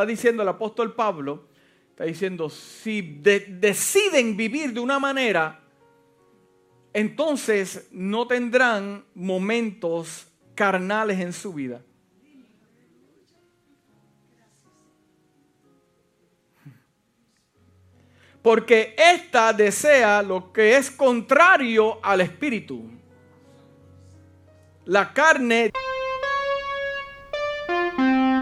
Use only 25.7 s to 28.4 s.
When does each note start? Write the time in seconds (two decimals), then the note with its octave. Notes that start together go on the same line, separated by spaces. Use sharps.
25.75 C5
26.23 C#5
27.33 D5
27.69 F4
27.98 C4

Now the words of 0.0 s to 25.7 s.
diciendo el apóstol Pablo, está diciendo, si deciden vivir de una manera, entonces no tendrán momentos carnales en su vida. Porque ésta desea lo que es contrario al espíritu. La carne